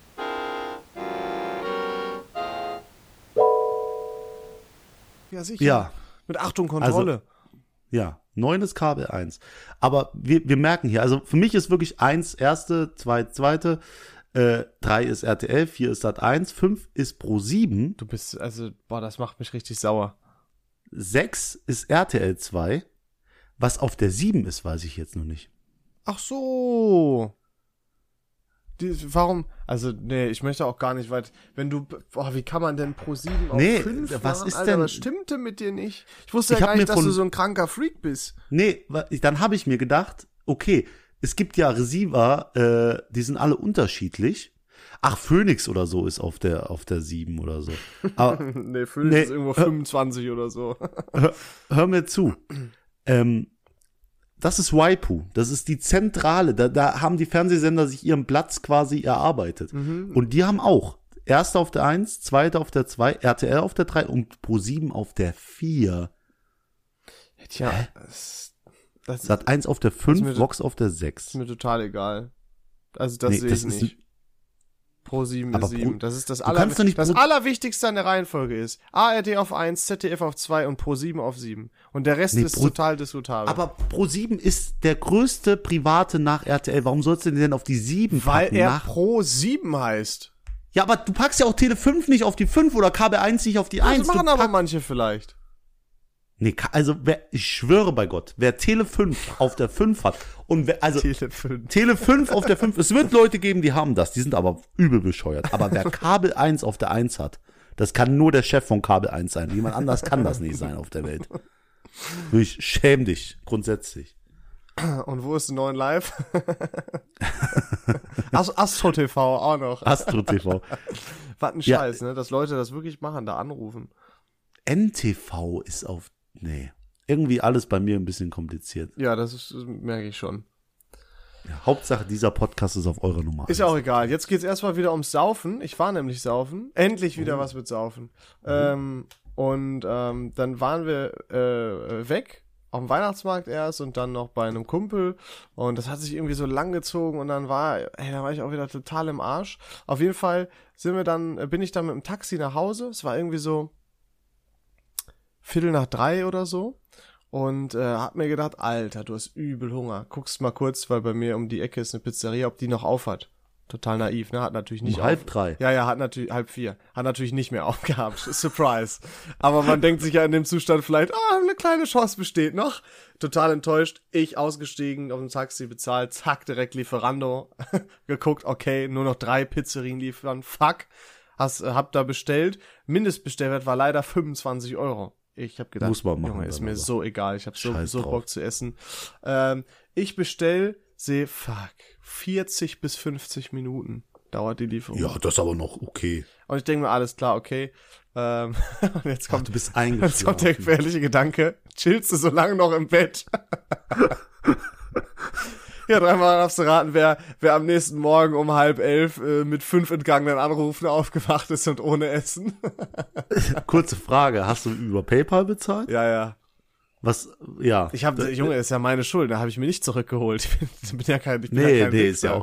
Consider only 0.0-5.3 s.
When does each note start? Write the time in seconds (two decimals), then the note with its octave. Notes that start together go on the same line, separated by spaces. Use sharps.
0.18 C4 D4 E4 F4 G#4 A#4
0.96 F#2 A2 E3 G3 F4
1.62 F#3 G3 B3 C#4 A#4
2.35 E2 A2 F4 G#4 D#5 F5
3.36 A4 B4 D5 D#5 F#5 B5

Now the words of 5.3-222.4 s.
Ja, sicher. Ja. Mit Achtung, Kontrolle. Ja, 9 ist Kabel 1. Aber wir, wir merken hier, also für mich ist wirklich 1 erste, 2 zweite, äh, 3 ist RTL, 4 ist Sat 1, 5 ist Pro 7, du bist, also, boah, das macht mich richtig sauer. 6 ist RTL 2. Was auf der 7 ist, weiß ich jetzt noch nicht. Ach so. Die, warum? Also, nee, ich möchte auch gar nicht weit. Wenn du, boah, wie kann man denn pro 7 auf Nee, 5 was machen, ist Alter, denn- Was stimmte mit dir nicht? Ich wusste ja gar nicht, dass von- du so ein kranker Freak bist. Nee, dann habe ich mir gedacht, okay, es gibt ja Receiver, äh, die sind alle unterschiedlich. Ach, Phoenix oder so ist auf der auf der 7 oder so. Aber nee, Phoenix Nee, ist irgendwo hör- 25 oder so. hör, hör mir zu. Ähm, das ist Waipu. Das ist die Zentrale. Da, da haben die Fernsehsender sich ihren Platz quasi erarbeitet. Und die haben auch erste auf der 1, zweite auf der 2, RTL auf der 3 und Pro7 auf der 4. Tja, das, das Sat 1 auf der mir 5, to- Vox auf der ist 6. mir total egal. Also, das Nee, sehe das ich ist nicht. Pro 7 Aber ist 7. Pro- Das ist das, aller, das Pro- Allerwichtigste an der Reihenfolge ist. ARD auf 1, ZDF auf 2 und Pro 7 auf 7. Und der Rest Nee, ist Pro- total diskutabel. Aber Pro7 ist der größte private nach RTL. Warum sollst du den denn auf die 7 Weil packen? er nach Pro 7 heißt. ja, aber du packst ja auch Tele 5 nicht auf die 5 oder KB 1 nicht auf die 1. Das machen aber manche vielleicht. Nee, also wer, ich schwöre bei Gott, wer Tele 5 auf der 5 hat und wer, also Tele 5. Tele 5 auf der 5, es wird Leute geben, die haben das, die sind aber übel bescheuert. Aber wer Kabel 1 auf der 1 hat, das kann nur der Chef von Kabel 1 sein. Jemand anders kann das nicht sein auf der Welt. Ich schäm dich, grundsätzlich. Und wo ist 9 Live? Ast Astro TV auch noch. Astro TV. Was ein Ja. Scheiß, ne? Dass Leute das wirklich machen, da anrufen. NTV ist auf, nee. Irgendwie alles bei mir ein bisschen kompliziert. Ja, das, ist, das merke ich schon. Ja, Hauptsache dieser Podcast ist auf eurer Nummer. Ist ja auch egal. Jetzt geht's erstmal wieder ums Saufen. Ich war nämlich saufen. Endlich wieder was mit Saufen. Ähm, und ähm, dann waren wir äh, weg auf dem Weihnachtsmarkt erst und dann noch bei einem Kumpel und das hat sich irgendwie so lang gezogen und dann war, ey, da war ich auch wieder total im Arsch. Auf jeden Fall sind wir dann, äh, bin ich dann mit dem Taxi nach Hause. Es war irgendwie so Viertel nach drei oder so und äh, hab mir gedacht, Alter, du hast übel Hunger. Guckst mal kurz, weil bei mir um die Ecke ist eine Pizzeria, ob die noch auf hat. Total naiv, ne? Hat natürlich nicht Um halb auf. drei. Ja, ja, hat natürlich halb vier. Hat natürlich nicht mehr aufgehabt. Surprise. Aber man denkt sich ja in dem Zustand vielleicht, ah, eine kleine Chance besteht noch. Total enttäuscht. Ich ausgestiegen, auf dem Taxi bezahlt, zack, direkt Lieferando. Geguckt, okay, nur noch drei Pizzerien liefern. Fuck. Hast, äh, hab da bestellt. Mindestbestellwert war leider 25 Euro. Ich hab gedacht, Muss man machen Junge, ist mir aber. so egal. Ich hab so, Scheiß so drauf. Bock zu essen. Ähm, ich bestell, sehe, fuck, 40 bis 50 Minuten dauert die Lieferung. Ja, das ist aber noch okay. Und ich denke mir, alles klar, okay. Ähm, und jetzt Ach, kommt, du bist jetzt kommt der gefährliche Gedanke. Chillst du so lange noch im Bett? ja, dreimal darfst du raten, wer, wer am nächsten Morgen um halb elf äh, mit fünf entgangenen Anrufen aufgewacht ist und ohne Essen. Kurze Frage, hast du über PayPal bezahlt? ja, ja. Was, ja. Ich habe, Junge, ist ja meine Schuld, da habe ich mir nicht zurückgeholt. Ich bin, bin ja kein, ich bin nee, ja kein nee, ist ja Wichser.